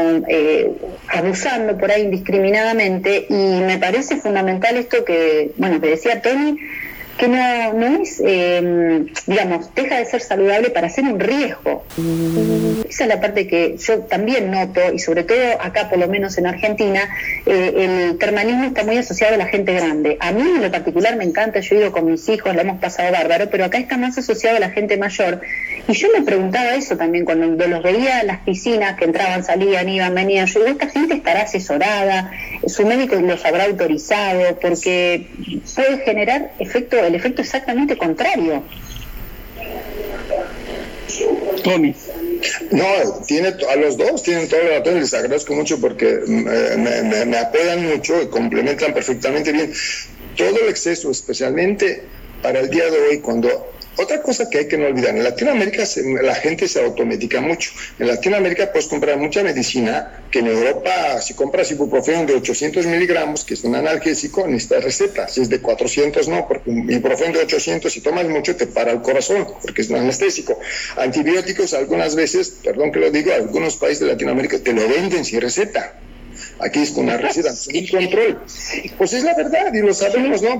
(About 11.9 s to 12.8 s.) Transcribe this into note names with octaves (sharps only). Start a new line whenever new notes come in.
E3
A3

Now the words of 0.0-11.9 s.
eh, abusando por ahí indiscriminadamente, y me parece fundamental esto que, bueno, que decía Tony, que no, no es, em, digamos, deja de ser saludable para ser un riesgo.